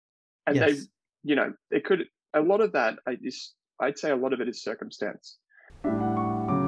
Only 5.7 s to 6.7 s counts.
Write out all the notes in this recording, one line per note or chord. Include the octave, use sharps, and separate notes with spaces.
A2 G3 D4 E5
F#5
C#6
C#3 F#3 D6